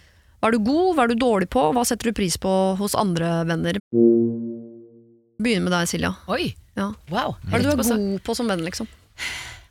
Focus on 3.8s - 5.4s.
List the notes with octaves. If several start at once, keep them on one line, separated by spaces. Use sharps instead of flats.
A#2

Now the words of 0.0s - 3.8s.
hva er du god, hva er du dårlig på, hva setter du pris på hos andre venner?